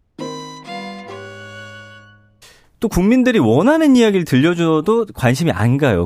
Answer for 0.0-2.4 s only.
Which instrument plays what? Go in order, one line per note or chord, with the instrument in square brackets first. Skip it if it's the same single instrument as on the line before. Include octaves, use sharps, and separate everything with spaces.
[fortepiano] D#3 C4 [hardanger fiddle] B5
[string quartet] G3 B3 F4 [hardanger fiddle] F5
[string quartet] G#2 F#6 [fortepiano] G4 [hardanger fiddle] C#5